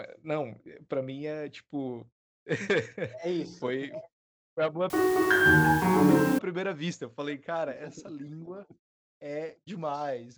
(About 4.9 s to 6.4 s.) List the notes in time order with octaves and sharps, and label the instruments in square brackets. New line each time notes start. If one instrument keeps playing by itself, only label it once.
[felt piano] F#4
F#4
G6
D#2
G#5
F#3
D3
C4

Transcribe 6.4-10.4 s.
primeira vista. Eu falei, cara, essa língua é demais.